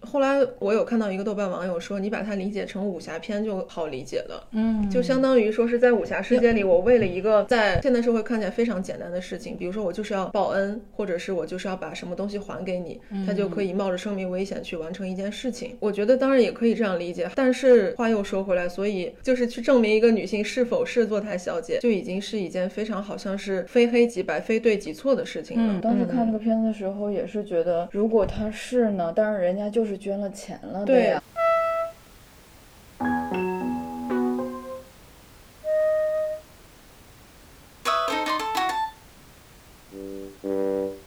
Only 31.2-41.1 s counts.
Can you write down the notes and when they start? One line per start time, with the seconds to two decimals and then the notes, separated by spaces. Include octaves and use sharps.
31.37 E5
33.00 E2 G#6
33.31 F#3 E7
33.60 E2
34.10 B3 F#4
34.39 C5
35.65 D#5
37.85 B4 C#5 E5 D#6
38.08 D#4 A4 C5
38.26 D#4 D5 C6
38.39 A4
38.55 E4 F#4
38.69 A5
39.92 G2
40.44 G2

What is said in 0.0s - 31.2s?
后来我有看到一个豆瓣网友说，你把它理解成武侠片就好理解了。嗯，就相当于说是在武侠世界里，我为了一个在现代社会看起来非常简单的事情，比如说我就是要报恩，或者是我就是要把什么东西还给你，他就可以冒着生命危险去完成一件事情。我觉得当然也可以这样理解，但是话又说回来，所以就是去证明一个女性是否是坐台小姐，就已经是一件非常好像是非黑即白、非对即错的事情了。当时看这个片子的时候，也是觉得，如果她是呢，但是人家就是捐了钱了对，呀。